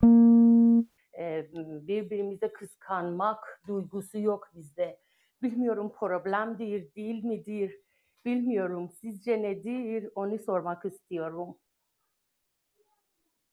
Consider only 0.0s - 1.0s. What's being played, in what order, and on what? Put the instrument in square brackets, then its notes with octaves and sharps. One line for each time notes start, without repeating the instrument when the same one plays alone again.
[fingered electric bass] A#3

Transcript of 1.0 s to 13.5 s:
e, birbirimize kıskanmak duygusu yok bizde. Bilmiyorum problemdir, değil midir? Bilmiyorum. Sizce nedir? Onu sormak istiyorum.